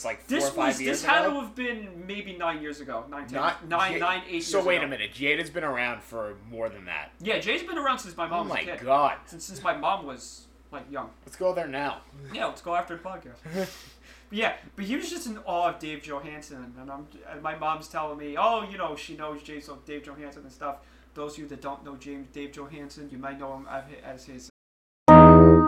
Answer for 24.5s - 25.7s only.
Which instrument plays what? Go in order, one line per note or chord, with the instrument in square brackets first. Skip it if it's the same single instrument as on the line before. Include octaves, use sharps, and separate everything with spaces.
[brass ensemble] E2 [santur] D#4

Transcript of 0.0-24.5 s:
Like four This or five was years this had to have been maybe nine years ago, nine, ten, Not nine, Jade- nine, eight years So wait ago. a minute. Jade has been around for more than that. Yeah, Jay's been around since my Oh mom was my a kid. my god. Since since my mom was like young. Let's go there now. Yeah, let's go after the podcast. but yeah, but he was just in awe of Dave Johansen, and I'm and my mom's telling me, oh, you know, she knows James, Dave Johansen and stuff. Those of you that don't know James Dave Johansen, you might know him as his